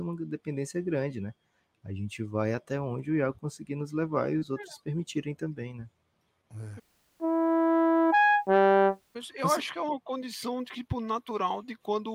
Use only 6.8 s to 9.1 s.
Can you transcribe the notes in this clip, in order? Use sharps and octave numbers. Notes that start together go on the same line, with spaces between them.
E4
G#5
G3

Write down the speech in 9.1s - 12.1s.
Mas eu acho que é uma condição tipo natural de quando